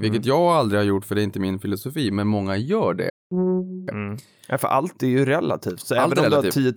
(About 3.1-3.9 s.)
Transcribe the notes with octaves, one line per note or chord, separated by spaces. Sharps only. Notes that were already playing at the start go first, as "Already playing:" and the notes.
F#3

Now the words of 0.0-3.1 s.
Vilket jag aldrig har gjort, för det är inte min filosofi, men många gör det.